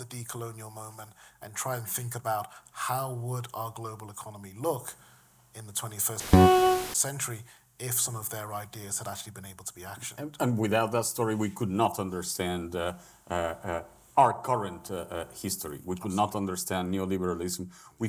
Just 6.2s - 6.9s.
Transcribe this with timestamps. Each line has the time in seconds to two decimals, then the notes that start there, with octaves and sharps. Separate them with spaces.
6.33 F#2 F#4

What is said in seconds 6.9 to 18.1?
century if some of their ideas had actually been able to be actioned. And, and without that story, we could not understand uh, uh, uh, our current uh, uh, history. We could not understand neoliberalism. We